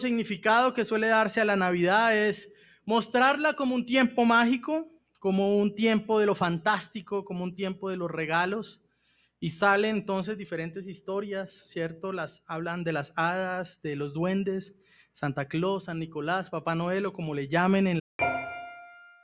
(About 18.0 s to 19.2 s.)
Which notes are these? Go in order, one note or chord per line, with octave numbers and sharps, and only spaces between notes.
F5 D7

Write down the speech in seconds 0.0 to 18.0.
significado que suele darse a la Navidad es mostrarla como un tiempo mágico, como un tiempo de lo fantástico, como un tiempo de los regalos, y salen entonces diferentes historias, ¿cierto? Las hablan de las hadas, de los duendes, Santa Claus, San Nicolás, Papá Noel o como le llamen en